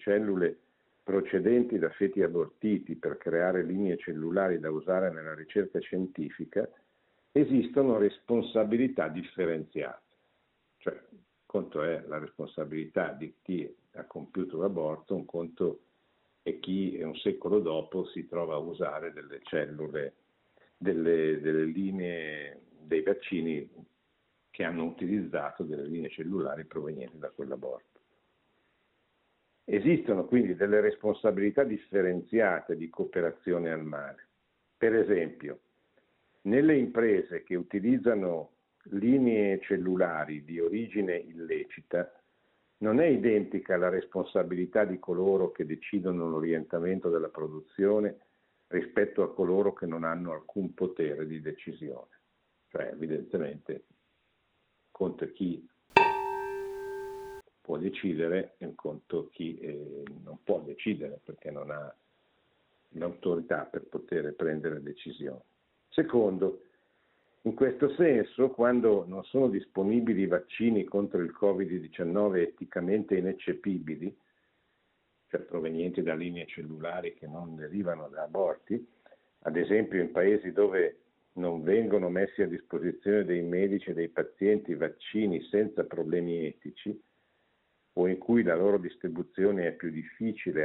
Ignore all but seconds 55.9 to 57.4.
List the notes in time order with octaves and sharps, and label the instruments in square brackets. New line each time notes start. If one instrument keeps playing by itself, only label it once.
[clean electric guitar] G4 A5 A#5